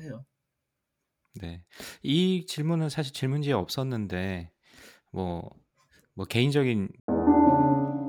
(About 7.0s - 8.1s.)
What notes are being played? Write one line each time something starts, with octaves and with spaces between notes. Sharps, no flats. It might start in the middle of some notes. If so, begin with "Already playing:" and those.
E2
D4
C#3